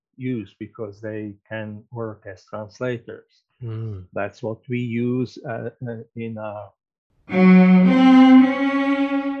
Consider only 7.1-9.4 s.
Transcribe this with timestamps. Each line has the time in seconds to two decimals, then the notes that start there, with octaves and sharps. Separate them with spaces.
7.30 F#3
7.86 C4
8.41 C#4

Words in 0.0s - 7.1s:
use because they can work as translators. Mm. That's what we use uh, uh, in our